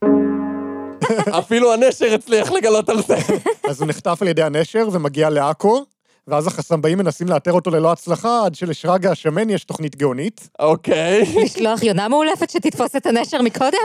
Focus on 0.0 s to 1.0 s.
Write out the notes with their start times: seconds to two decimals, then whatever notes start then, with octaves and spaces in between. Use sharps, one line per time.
0.02 F#2 G#3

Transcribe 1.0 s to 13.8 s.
אפילו הנשר הצליח לגלות על זה. אז הוא נחטף על ידי הנשר ומגיע לעכו, ואז החסמבאים מנסים לאתר אותו ללא הצלחה, עד שלשרגא השמן יש תוכנית גאונית. אוקיי. לשלוח יונה מאולפת שתתפוס את הנשר מקודם?